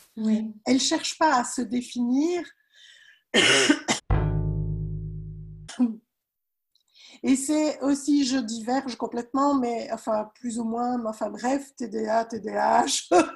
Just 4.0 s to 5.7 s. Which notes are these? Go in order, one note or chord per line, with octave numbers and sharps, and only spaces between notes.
G#1 D3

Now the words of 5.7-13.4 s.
et c'est aussi, je diverge complètement, mais enfin, plus ou moins, enfin bref, TDA, TDAH,